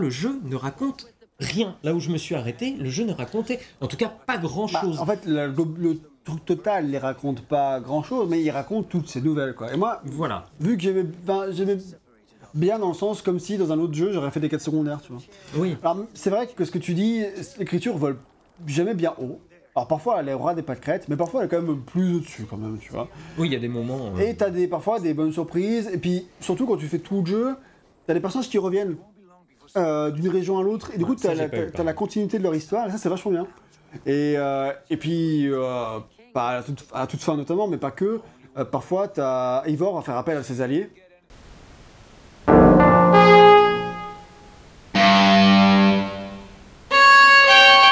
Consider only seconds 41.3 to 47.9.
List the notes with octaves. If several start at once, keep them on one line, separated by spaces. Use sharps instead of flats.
G1 D#2 D3 F3
A#2 D4
G#4
G2
C#5
C#5 G5